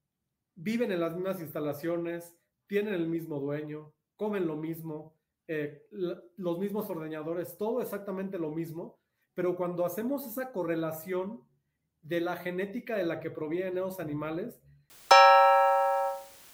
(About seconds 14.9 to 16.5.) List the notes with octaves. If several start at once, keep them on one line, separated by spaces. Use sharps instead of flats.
C#5 G5 A#5 E6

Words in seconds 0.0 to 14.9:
viven en las mismas instalaciones, tienen el mismo dueño, comen lo mismo, eh, los mismos ordeñadores, todo exactamente lo mismo, pero cuando hacemos esa correlación de la genética de la que provienen esos animales,